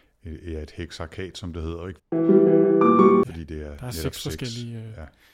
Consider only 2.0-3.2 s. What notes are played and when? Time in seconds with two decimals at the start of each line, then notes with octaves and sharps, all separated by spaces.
2.12 E3
2.29 G3
2.47 E3
2.64 E3
2.81 A#2 D6
2.99 G3 C#6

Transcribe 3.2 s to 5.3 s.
fordi ja, det er Der er seks forskellige øh,